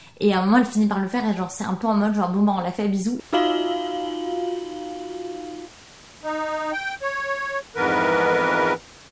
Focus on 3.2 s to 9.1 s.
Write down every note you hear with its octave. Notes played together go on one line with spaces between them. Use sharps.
D#4 F4 F#4 F5 F#7 G7
D#4
G5
C#5
F2 G#2 E3 B3 A#4 B4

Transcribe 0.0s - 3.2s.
Et à un moment, elle finit par le faire, et genre, c'est un peu en mode, genre, bon, bah, on l'a fait, bisous.